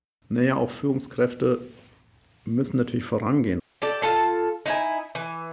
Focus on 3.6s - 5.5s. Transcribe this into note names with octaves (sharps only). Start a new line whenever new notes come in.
G4 A4 D5
F4 A4 A5
D#4 E4 G#5
E3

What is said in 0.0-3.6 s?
Naja, auch Führungskräfte müssen natürlich vorangehen.